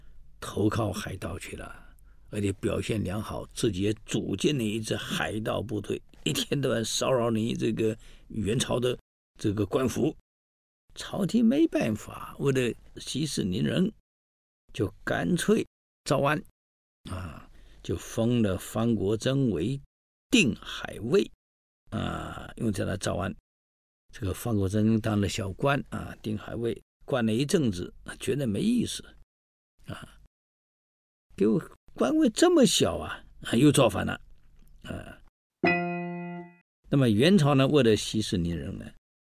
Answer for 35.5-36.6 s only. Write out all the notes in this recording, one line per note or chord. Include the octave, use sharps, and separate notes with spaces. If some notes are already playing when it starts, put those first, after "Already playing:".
F3 F5 B6 D#7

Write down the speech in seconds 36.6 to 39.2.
那么元朝呢，为了息事宁人呢，